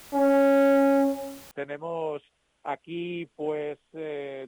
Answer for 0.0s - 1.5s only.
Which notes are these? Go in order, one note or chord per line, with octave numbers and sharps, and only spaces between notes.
C#4